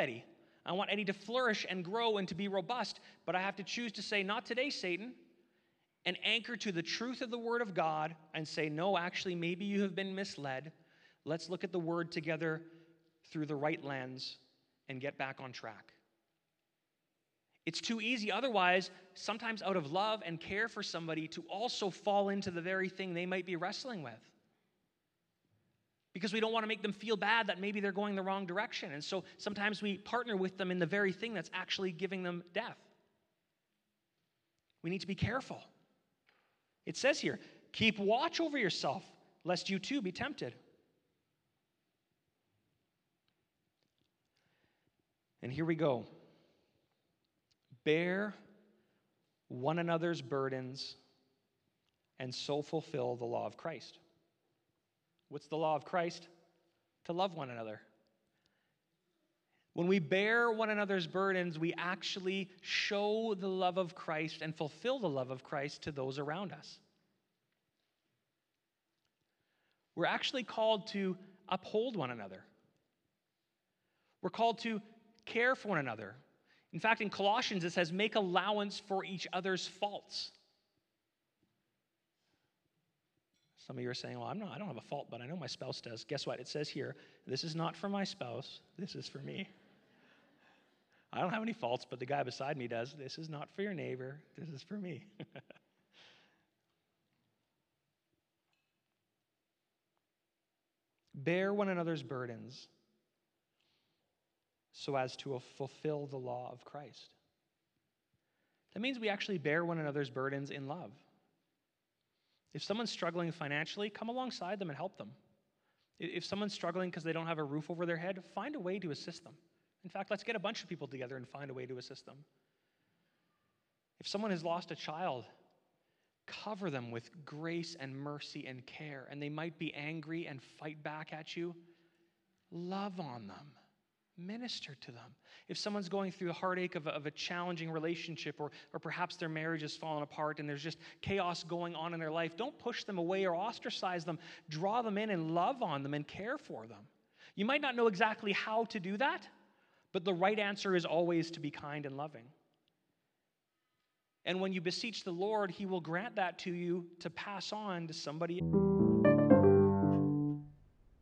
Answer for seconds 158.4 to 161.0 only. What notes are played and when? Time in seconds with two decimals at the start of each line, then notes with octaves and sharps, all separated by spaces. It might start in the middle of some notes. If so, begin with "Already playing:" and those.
Already playing: E2
158.53 G3
158.79 A2
159.04 D3 D5
159.18 D5
159.30 G2 C5
159.43 G4
159.57 G3
159.82 D3